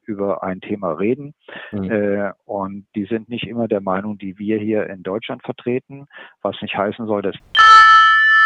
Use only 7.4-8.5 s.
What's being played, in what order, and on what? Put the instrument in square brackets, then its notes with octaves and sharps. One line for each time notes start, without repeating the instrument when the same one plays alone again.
[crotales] E6 A6 G7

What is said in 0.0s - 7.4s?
über ein Thema reden. Mhm. Äh, und die sind nicht immer der Meinung, die wir hier in Deutschland vertreten, was nicht heißen soll, dass